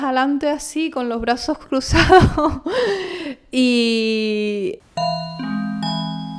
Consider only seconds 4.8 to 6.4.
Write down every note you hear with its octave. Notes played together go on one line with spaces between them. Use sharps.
E3 F5
G#3 C4
E3 G#5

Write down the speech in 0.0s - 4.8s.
adelante así, con los brazos cruzados. y